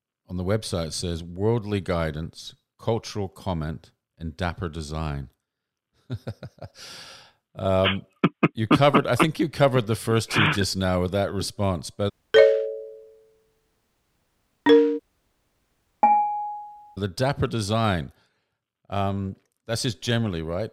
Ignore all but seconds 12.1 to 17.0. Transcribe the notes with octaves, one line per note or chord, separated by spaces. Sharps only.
A4 C#5 D#5
D4 A#4
G#5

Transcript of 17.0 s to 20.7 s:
the dapper design. Um, that's just generally right.